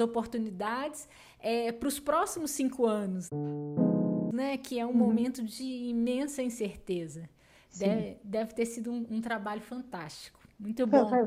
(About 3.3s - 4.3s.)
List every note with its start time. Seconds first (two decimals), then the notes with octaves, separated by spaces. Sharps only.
3.32 D3
3.77 F3 G#3 B3 D#4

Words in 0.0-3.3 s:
oportunidades é, para os próximos cinco anos,